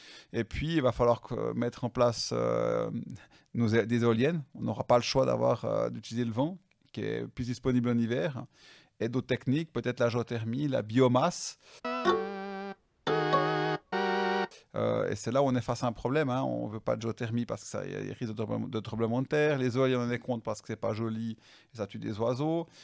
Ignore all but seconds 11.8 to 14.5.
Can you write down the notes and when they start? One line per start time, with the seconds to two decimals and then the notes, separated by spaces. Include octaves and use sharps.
11.85 B3 E5
12.05 G3 F4 F#4 A4
13.07 D#3 F#4 G#4 A4
13.33 C#5
13.92 G3 F#4 A#4